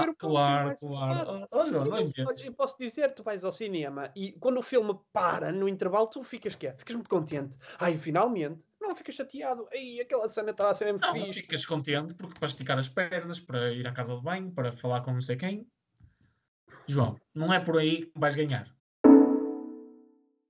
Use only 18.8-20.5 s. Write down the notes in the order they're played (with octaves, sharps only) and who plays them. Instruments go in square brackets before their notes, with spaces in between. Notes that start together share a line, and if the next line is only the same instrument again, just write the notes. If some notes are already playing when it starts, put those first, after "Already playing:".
[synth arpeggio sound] B3 C#4 D#4 A4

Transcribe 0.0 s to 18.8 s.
ver o próximo. claro, claro. fácil. Ah, João, não é posso dizer, tu vais ao cinema e quando o filme para no intervalo, tu ficas quê? Ficas muito contente. Ai, finalmente. Não ficas chateado. Ai, aquela cena estava a ser mesmo Não, fixe. ficas contente porque para esticar as pernas, para ir à casa de banho, para falar com não sei quem. João, não é por aí que vais ganhar.